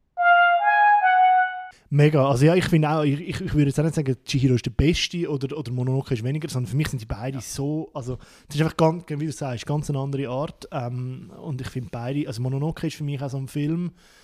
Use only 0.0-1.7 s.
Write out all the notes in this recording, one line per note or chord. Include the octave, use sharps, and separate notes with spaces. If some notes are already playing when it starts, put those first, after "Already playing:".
F5
G#5
F#5